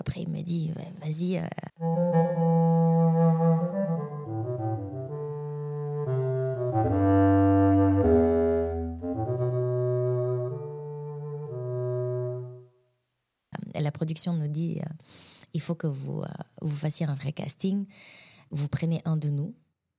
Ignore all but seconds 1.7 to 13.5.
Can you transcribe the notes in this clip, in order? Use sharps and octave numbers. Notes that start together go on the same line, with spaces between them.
E3
F3
E3
F3
E3
F3
G3
E3
D3
D3
A2
B2
A2
G2
C3
D3
C3
B2
A2
F2
G2
E2
F2
A2
B2
B2
B2
D3
B2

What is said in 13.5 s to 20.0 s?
la production nous dit, euh, il faut que vous, euh, vous fassiez un vrai casting. Vous prenez un de nous,